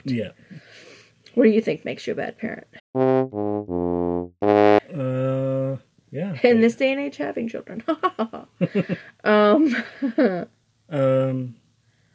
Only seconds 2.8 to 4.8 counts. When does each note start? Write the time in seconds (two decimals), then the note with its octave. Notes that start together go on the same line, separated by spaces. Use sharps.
2.95 C3
3.33 G#2
3.69 F2
4.43 G#2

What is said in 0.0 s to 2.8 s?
yeah. What do you think makes you a bad parent?